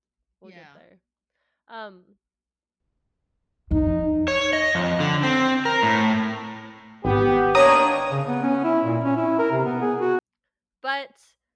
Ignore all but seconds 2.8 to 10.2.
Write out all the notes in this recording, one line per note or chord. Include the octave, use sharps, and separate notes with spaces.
F2 D#4
C#5
D#5
F2
D3
C4
A#4
A2
G#1 B3 G4
D#3 A#3 D4 C#5 A#5 D#6
C#3
B3
C#4
E4
A#2
C#4
E4
A#4
C3
B3
G#4
F#4